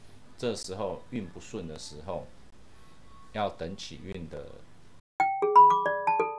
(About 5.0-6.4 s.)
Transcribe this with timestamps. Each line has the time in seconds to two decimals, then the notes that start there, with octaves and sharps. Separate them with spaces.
5.20 G5
5.42 G#4
5.56 B5
5.70 D6
5.86 D5
6.07 A5
6.20 A4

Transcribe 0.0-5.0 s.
这时候运不顺的时候，要等起运的